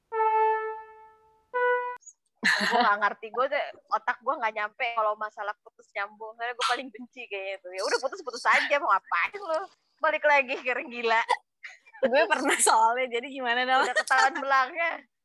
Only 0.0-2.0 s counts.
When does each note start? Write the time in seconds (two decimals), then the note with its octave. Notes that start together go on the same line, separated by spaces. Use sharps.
0.13 A4
1.54 B4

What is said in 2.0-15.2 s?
Gue gak ngerti. Gue deh otak gue nggak nyampe kalau masalah putus nyambung. Karena gue paling benci kayaknya itu ya udah putus putus aja mau ngapain lo? Balik lagi keren gila. Gue pernah soalnya jadi gimana dong udah ketahuan belangnya